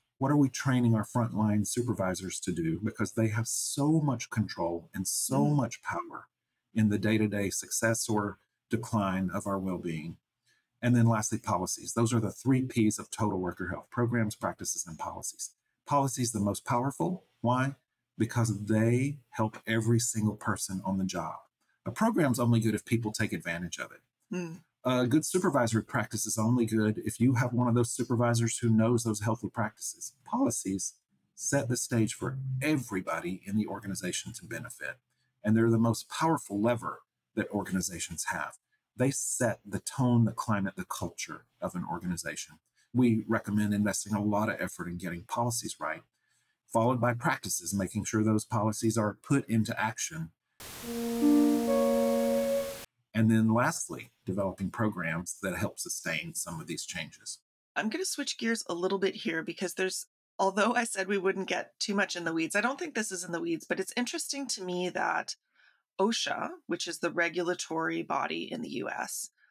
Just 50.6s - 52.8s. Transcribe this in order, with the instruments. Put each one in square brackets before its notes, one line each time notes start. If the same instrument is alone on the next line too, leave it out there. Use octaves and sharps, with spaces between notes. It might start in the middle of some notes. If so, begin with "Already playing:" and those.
[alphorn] A#3
[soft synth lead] D4
C#5